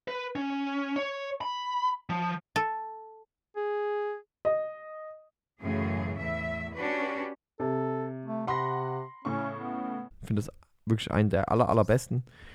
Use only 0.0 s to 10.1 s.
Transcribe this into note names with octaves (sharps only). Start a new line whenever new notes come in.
B4
C#4
C#5
B5
F3
A4
G#4
D#5
F#2 A2 C#3 E3 G#4
E2 A2 E5
C#4 D4 F#4 G4 B4
C3 A4
A3
C3 F#5 B5 C6 A#6
A2 C#3 C#4 C#6
B3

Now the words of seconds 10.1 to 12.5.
Ich finde das wirklich einen der aller, allerbesten.